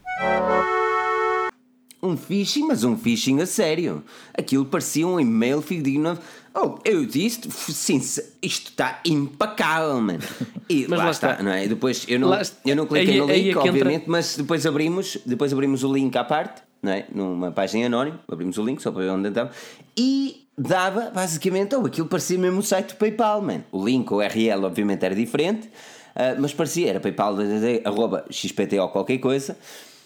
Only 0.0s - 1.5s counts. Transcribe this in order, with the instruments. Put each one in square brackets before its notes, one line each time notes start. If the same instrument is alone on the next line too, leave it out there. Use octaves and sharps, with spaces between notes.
[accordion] F#5
D2 D3 F#3 E5 G5
F#4 A4